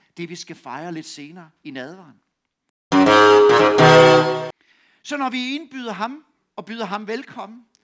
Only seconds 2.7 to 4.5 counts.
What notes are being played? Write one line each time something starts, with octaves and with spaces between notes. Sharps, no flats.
F#2
G#2
A#2
G#2
B2 D#3